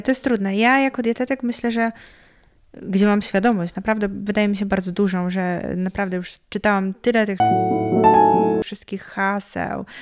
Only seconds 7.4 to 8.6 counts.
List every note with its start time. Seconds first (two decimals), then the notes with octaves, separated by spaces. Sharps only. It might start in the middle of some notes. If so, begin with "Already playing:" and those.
Already playing: A2 F#5
7.51 F#3 A3
7.71 A2
7.92 F#3 A3
8.04 A5
8.13 A2 G#5
8.34 F#3 A3